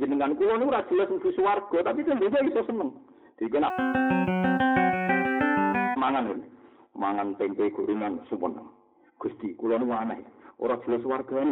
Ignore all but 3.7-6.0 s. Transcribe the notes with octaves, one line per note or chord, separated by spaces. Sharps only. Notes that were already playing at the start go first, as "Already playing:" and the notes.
Already playing: F#4
C4
C4
F#3
F#3
C4
C4
F#3 F#4
F#3
C4 G4
C4
D4 A4
G3
B3 B4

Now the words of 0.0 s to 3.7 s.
jenengan, kulo ini jelas untuk suarga, tapi juga bisa seneng. Jadi kena